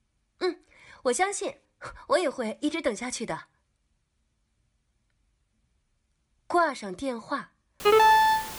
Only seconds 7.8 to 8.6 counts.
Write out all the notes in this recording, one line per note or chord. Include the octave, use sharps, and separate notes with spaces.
G#4
A4
A5